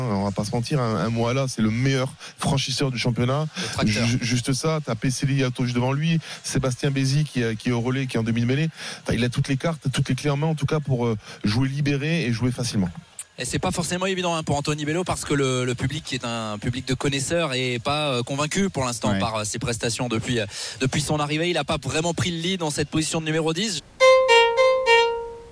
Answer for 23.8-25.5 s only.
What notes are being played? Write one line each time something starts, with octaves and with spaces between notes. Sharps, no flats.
C5
A#4
C5
A#4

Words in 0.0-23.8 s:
On va pas se mentir. Un, un Moala, c'est le meilleur franchisseur du championnat. Juste ça. T'as Pesseli juste devant lui. Sébastien Bézi qui, est- qui est au relais, qui est en demi-mêlée. Enfin, il a toutes les cartes, toutes les clés en main, en tout cas, pour euh, jouer libéré et jouer facilement. Et c'est pas forcément évident hein, pour Anthony Bello parce que le, le public qui est un public de connaisseurs est pas euh, convaincu pour l'instant Ouais. par euh, ses prestations depuis euh, depuis son arrivée. Il a pas vraiment pris le lead dans cette position de numéro 10.